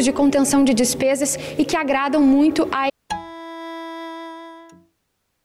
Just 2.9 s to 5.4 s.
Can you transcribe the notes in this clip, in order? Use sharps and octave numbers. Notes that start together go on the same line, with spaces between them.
E4 G#5